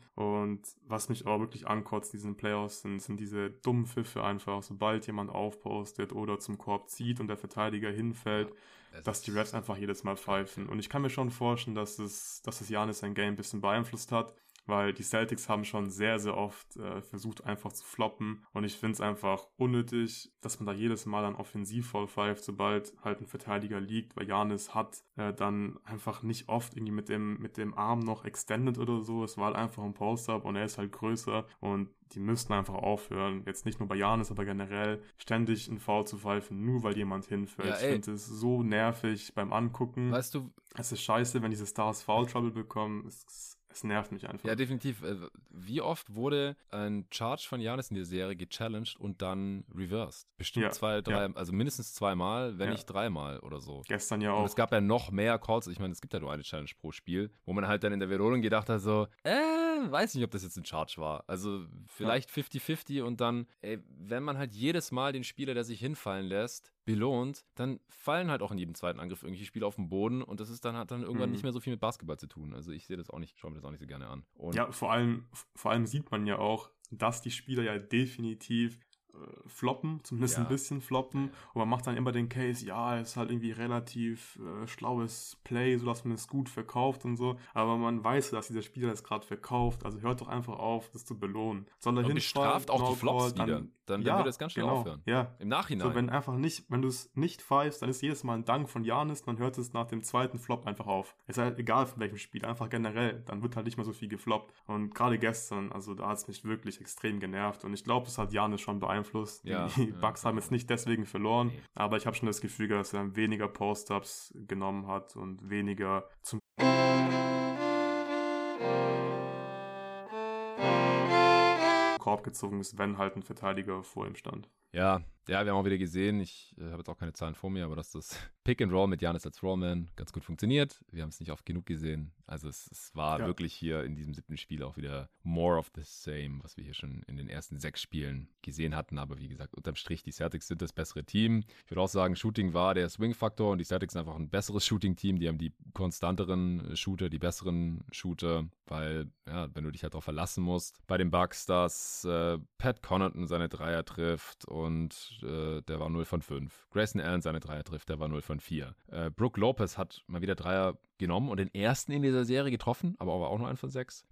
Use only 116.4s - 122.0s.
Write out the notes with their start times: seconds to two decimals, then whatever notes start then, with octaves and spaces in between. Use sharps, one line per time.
116.59 C3 F3 C4 E4
117.08 C4 E4
117.58 D4 F4
118.09 D4 F4
118.59 C3 F3 G3 A#3
119.09 G3
120.09 A3
120.58 C3 F3 G3 A#3
121.09 F4 A4
121.59 E4 G4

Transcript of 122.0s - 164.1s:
Korb gezogen ist, wenn halt ein Verteidiger vor ihm stand. Ja, ja, wir haben auch wieder gesehen, ich äh, habe jetzt auch keine Zahlen vor mir, aber dass das Pick and Roll mit Janis als Rollman ganz gut funktioniert. Wir haben es nicht oft genug gesehen. Also es, es war ja. wirklich hier in diesem siebten Spiel auch wieder more of the same, was wir hier schon in den ersten sechs Spielen gesehen hatten. Aber wie gesagt, unterm Strich, die Celtics sind das bessere Team. Ich würde auch sagen, Shooting war der Swing-Faktor und die Celtics sind einfach ein besseres Shooting-Team. Die haben die konstanteren Shooter, die besseren Shooter, weil, ja, wenn du dich halt darauf verlassen musst, bei den Bucks, dass äh, Pat Connaughton seine Dreier trifft und äh, der war 0 von 5. Grayson Allen seine Dreier trifft, der war 0 von 4. Äh, Brooke Lopez hat mal wieder Dreier genommen und den ersten in dieser Serie getroffen, aber auch nur einen von sechs.